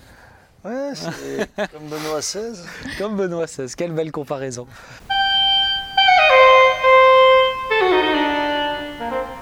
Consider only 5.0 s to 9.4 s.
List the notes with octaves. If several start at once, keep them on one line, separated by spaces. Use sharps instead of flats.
G5
G5
F#5
D#5
C5
C5
A4
F#4
D#4
D#4
D4
A#3
C4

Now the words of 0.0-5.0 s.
Ouais, c'est comme Benoît XVI. Comme Benoît XVI. Quelle belle comparaison.